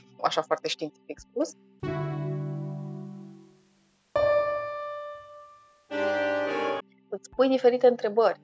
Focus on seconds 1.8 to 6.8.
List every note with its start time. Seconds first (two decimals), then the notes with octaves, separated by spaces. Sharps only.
1.83 D3 G3 E4 F#4
4.16 D5
5.92 G#2 D4 G4
6.47 A2 C3 D#3 C#5 D5 G#5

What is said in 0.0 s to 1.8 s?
așa foarte științific spus,